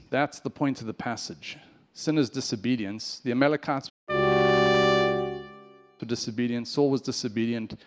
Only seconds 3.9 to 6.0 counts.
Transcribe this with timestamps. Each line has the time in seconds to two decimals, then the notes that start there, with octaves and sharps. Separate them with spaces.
4.11 C#2 F#4 G4 D5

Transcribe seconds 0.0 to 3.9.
That's the point of the passage. Sin is disobedience. The Amalekites